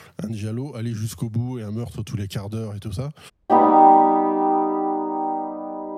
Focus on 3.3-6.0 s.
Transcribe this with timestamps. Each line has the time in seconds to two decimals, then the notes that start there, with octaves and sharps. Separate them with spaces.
3.50 G3 B3 D#4 G4